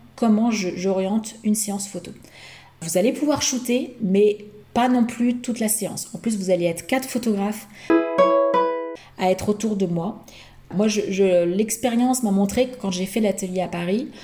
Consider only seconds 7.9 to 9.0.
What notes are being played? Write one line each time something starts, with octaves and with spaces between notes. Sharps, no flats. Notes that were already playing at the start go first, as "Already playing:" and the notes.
Already playing: E4 G#4 B4
C#5
B4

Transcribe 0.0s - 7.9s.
comment j'oriente une séance photo. Vous allez pouvoir shooter, mais pas non plus toute la séance. En plus, vous allez être quatre photographes